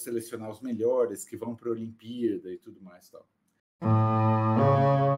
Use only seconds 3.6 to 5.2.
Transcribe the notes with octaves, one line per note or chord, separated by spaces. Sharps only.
A2
C#3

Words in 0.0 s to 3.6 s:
selecionar os melhores que vão para a Olimpíada e tudo mais tal.